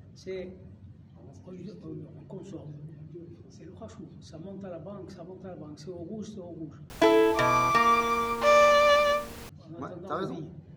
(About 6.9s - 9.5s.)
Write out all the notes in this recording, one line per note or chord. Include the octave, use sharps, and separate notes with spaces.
E4 A4
B2 D6
A#3
D5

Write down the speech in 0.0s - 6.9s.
C'est. On, on consomme. C'est le rachou. Ça monte à la banque, ça monte à la banque. C'est au rouge, c'est au rouge.